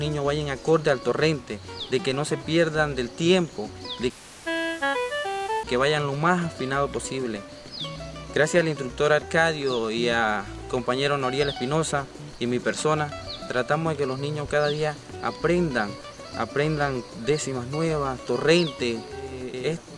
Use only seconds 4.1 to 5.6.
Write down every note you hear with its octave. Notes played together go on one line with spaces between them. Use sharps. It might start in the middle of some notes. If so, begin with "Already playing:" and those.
E4
C#4
B4
D5
G4
A4